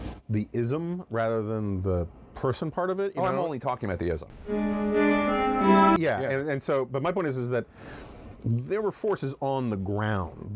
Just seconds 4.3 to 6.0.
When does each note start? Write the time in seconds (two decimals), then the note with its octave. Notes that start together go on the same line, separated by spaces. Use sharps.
4.46 G#3 D4
4.91 G#3 D4
5.26 C4
5.60 G3 E4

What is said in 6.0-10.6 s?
Yeah, And, and so, but my point is, is that there were forces on the ground.